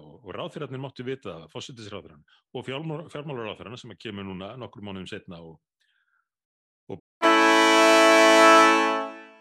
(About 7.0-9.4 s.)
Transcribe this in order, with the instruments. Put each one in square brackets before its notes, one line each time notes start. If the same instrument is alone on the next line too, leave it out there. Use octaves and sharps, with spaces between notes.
[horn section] A3 C#4 E4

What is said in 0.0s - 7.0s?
og, og ráþýrarnir móttu vita það, fósittisráþýran og fjármálaráþýrana sem kemur núna nokkur mánuðum setna og